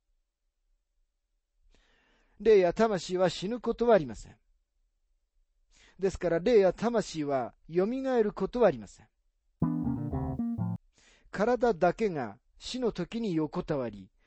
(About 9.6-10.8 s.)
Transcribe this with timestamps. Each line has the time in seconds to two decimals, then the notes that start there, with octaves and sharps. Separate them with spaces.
9.62 E3 B3 C4 D4
9.83 D#1 C3 A#3 C#4
9.96 A#2 D3
10.11 E1 D2 C3
10.39 A#3
10.58 A2 F3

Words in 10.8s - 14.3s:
体だけが死の時に横たわり、